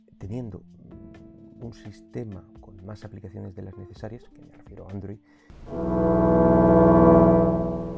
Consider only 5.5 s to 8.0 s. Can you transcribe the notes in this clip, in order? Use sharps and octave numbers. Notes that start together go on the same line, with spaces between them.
B1 E2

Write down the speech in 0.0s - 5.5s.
teniendo un sistema con más aplicaciones de las necesarias, que me refiero a Android,